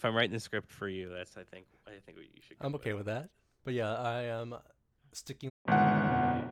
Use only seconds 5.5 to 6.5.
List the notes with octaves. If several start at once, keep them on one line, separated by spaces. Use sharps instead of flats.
G1 A#2 D#3 G#3 F#5
F2 B2 B3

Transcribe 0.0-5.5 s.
I'm writing the script for you. That's I think I think what you should. go I'm okay with that. But yeah, I am sticking